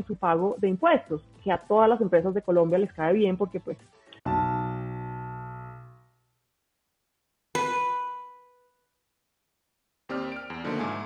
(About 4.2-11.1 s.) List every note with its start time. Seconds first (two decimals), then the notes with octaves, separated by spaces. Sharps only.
4.25 B1 A5
7.55 B4
10.09 D#2 C4 G4 D5 F6
10.32 F6 D7
10.50 E2
10.64 B2 D3 D#3 F3 A3 A#3
10.79 G#2 A3 G#5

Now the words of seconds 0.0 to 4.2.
su pago de impuestos, que a todas las empresas de Colombia les cae bien porque pues